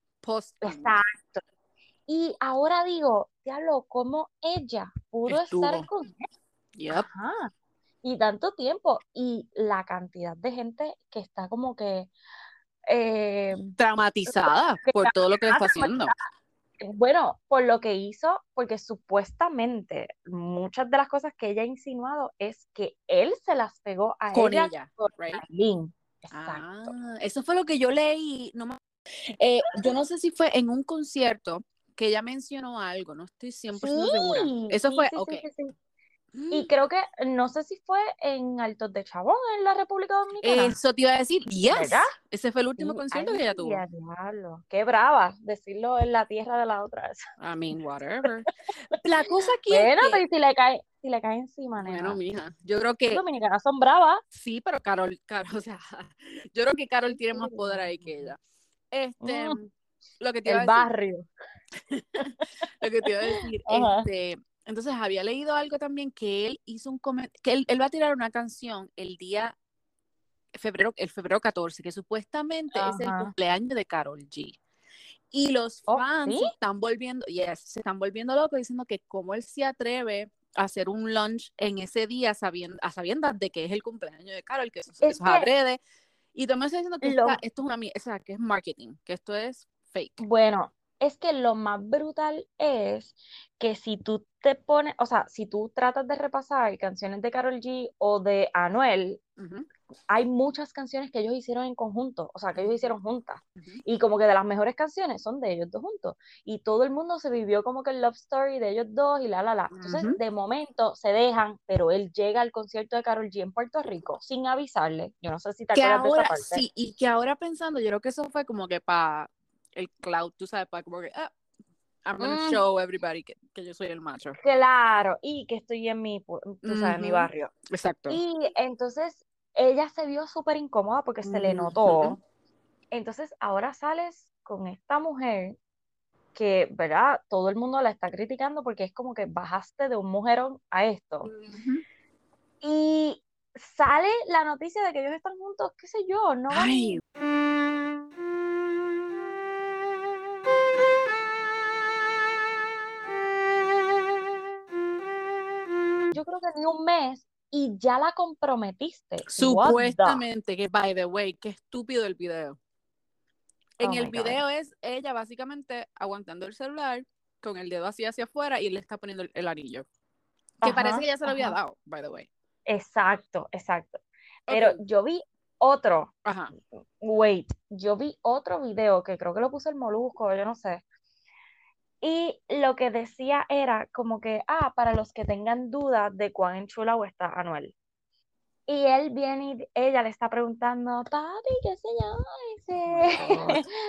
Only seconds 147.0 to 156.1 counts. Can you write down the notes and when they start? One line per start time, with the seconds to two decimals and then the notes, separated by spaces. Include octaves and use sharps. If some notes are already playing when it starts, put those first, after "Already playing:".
147.19 D4
148.16 F4
149.14 G4
150.45 C5
150.78 C5
151.11 A4
153.07 G4
154.70 F4
155.03 G4
155.68 F4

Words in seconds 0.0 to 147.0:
Post. Exacto. Y ahora digo, diablo, ¿cómo ella pudo estar Estuvo. con él? Yep. Ajá. Y tanto tiempo. Y la cantidad de gente que está como que, eh, Traumatizada por todo lo que le está haciendo. Bueno, por lo que hizo, porque supuestamente muchas de las cosas que ella ha insinuado es que él se las pegó a Con ella ella, con right? Aileen. Exacto. Ah, eso fue lo que yo leí. No me- eh, yo no sé si fue en un concierto que ella mencionó algo, no estoy 100% segura. Sí, Eso sí, fue, sí, sí, ok. Y creo que, no sé si fue en Altos de Chabón, en la República Dominicana. Eso te iba a decir, yes. ¿Verdad? Ese fue el último Sí, concierto ay, que ella tuvo. a diablo. Qué brava, decirlo en la tierra de la otra. I mean, whatever. La cosa aquí es Bueno, que- pero ¿y si le cae, si le cae encima, nena. bueno, mija, yo creo que Dominicanas son bravas. sí, pero Carol, Carol, o sea, yo creo que Carol tiene más poder ahí que ella. Este, Mm. lo que te iba a El decir, barrio. lo que te iba a decir, Ajá. este, entonces había leído algo también que él hizo un comentario, que él, él va a tirar una canción el día febrero, el febrero 14, que supuestamente es el Ajá. cumpleaños de Carol G. Y los Oh, fans ¿sí? se están volviendo, yes, se están volviendo locos diciendo que cómo él se atreve a hacer un lunch en ese día sabiendo, a sabiendas de que es el cumpleaños de Carol, que eso, eso es que- adrede. Y también está diciendo que Lo- esta- esto es una, o sea, que es marketing, que esto es fake. Bueno, es que lo más brutal es que si tú te pones, o sea, si tú tratas de repasar canciones de Karol G o de Anuel, hay muchas canciones que ellos hicieron en conjunto, o sea, que ellos hicieron juntas. Y como que de las mejores canciones son de ellos dos juntos. Y todo el mundo se vivió como que el love story de ellos dos y la, la, la. Entonces, Ujú. de momento se dejan, pero él llega al concierto de Karol G en Puerto Rico sin avisarle. Yo no sé si te que acuerdas de esa ahora, parte. sí, y que ahora pensando, yo creo que eso fue como que para el cloud, tú sabes, para como que, ah, I'm gonna Mm. show everybody que, que yo soy el macho. Claro, y que estoy en mi, tú sabes, en mi barrio. Exacto. Y entonces ella se vio súper incómoda porque se le Ujú. notó. Entonces ahora sales con esta mujer que, ¿verdad? Todo el mundo la está criticando porque es como que bajaste de un mujerón a esto. Ujú. Y sale la noticia de que ellos están juntos, qué sé yo, no Ay.